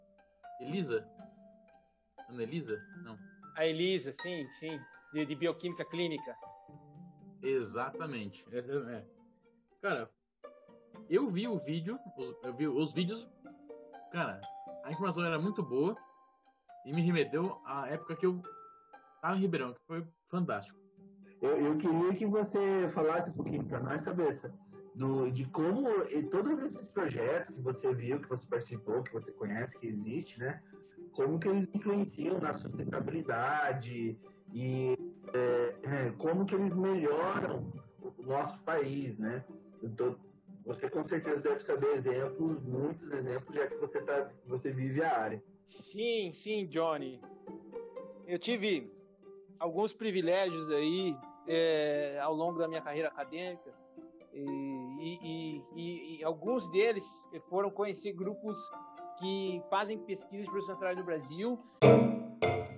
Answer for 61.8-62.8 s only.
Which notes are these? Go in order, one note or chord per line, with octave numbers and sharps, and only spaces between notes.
D#3 G#3 A#3 C#4 D#4 E4
F2 F5